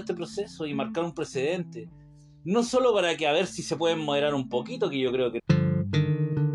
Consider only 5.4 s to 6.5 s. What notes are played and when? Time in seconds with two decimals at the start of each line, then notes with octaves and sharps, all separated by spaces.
5.49 G2 D3 F3
5.93 D3 D#3
6.37 D3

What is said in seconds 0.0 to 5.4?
de este proceso y marcar un precedente. No solo para que a ver si se pueden moderar un poquito, que yo creo que